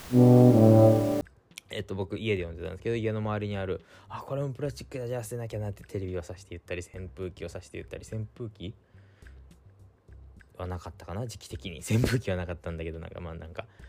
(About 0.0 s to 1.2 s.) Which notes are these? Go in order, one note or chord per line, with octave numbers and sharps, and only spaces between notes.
B2 D3 G3 D4
A2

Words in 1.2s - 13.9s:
えっと、僕家で読んでたんですけど、家の周りにある、あ、これもプラスチックだ、じゃあ捨てなきゃなってテレビをさして言ったり、扇風機をさして言ったり、扇風機はなかったかな時期的に。扇風機はなかったんだけど、なんかまあなんか